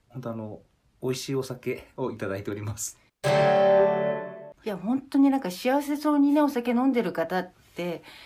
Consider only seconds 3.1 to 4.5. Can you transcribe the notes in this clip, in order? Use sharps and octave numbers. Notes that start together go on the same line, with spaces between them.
D3 F#3 G3 A3 G4